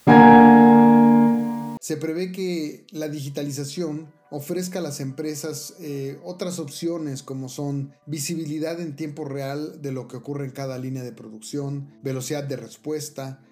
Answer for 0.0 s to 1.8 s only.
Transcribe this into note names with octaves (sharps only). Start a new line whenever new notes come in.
D3 A#3 F#5 G#5 A#5 G#6